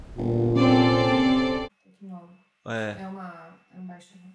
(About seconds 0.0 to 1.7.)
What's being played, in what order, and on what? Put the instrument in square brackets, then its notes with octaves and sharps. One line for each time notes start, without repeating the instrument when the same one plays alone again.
[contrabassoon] G1 [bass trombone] A#2
[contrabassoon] C3 [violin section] C4 A4 D5 [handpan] C#4